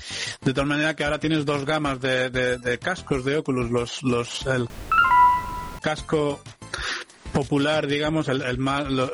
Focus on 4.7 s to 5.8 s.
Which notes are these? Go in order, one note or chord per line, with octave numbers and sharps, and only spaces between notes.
E6
F6
C6
B5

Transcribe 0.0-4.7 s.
De tal manera que ahora tienes dos gamas de, cascos de Oculus, los, los, el